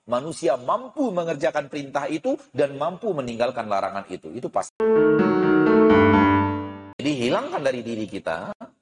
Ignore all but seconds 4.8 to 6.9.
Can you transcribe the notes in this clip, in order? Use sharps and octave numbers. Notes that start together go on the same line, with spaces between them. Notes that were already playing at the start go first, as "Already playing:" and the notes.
Already playing: A3
D#3
F#3
D#3
A3
G2
G2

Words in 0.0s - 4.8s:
manusia mampu mengerjakan perintah itu dan mampu meninggalkan larangan itu. Itu pasti.